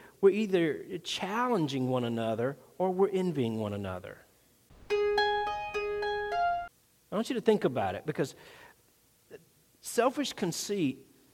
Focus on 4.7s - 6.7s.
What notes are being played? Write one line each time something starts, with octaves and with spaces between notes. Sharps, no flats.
G#4
G#5
D#5
G#4
G#5
F5